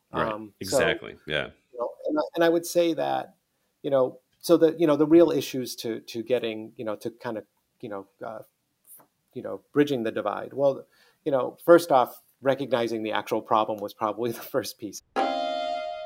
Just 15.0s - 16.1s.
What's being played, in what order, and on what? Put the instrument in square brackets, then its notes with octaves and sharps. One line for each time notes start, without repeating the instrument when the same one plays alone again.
[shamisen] E3 C4 C#4 [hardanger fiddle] D#5 F5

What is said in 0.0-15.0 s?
Right. um exactly so, yeah. you know, and, and i would say that you know so the you know the real issues to to getting you know to kind of you know uh, you know bridging the divide. Well, you know, first off, recognizing the actual problem was probably the first piece.